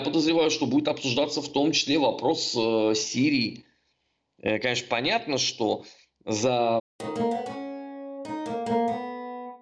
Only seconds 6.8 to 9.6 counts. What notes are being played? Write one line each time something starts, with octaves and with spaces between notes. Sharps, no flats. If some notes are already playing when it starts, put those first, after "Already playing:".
D#3
A#3
B3
C#4
D#4
A#3
A#3
B3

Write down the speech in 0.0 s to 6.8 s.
подозреваю, что будет обсуждаться в том числе вопрос э, Сирии. Э, конечно, понятно, что за